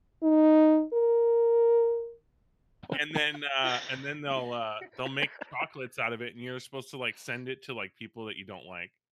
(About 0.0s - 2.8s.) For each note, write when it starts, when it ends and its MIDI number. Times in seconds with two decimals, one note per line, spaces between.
0.23 0.84 63
0.93 2.14 70